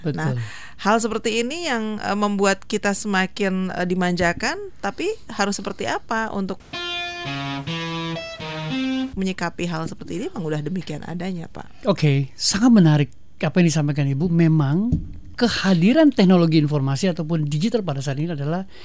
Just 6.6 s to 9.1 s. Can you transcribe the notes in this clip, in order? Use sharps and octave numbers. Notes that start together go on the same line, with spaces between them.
F4
C#3
E3
E5
D#3
C4